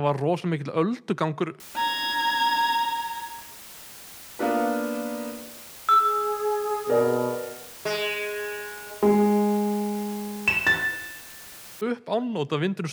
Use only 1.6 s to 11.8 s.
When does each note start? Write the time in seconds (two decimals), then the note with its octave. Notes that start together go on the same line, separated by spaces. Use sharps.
1.75 A#5 G#6
4.39 A#3 B3 D4 F4 B4
5.89 G#4 E6
6.89 B2 A#4 D5
7.85 G#3
9.02 G#3
10.48 E7
10.67 A6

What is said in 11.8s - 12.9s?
upp ánót að vindurinn